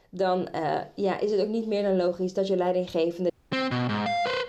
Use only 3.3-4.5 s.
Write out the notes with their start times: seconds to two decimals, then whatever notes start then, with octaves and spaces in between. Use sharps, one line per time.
3.53 C4
3.71 B2
3.89 G#2
4.06 F5
4.26 B4 C5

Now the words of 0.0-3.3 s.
dan uh, ja, is het ook niet meer dan logisch dat je leidinggevende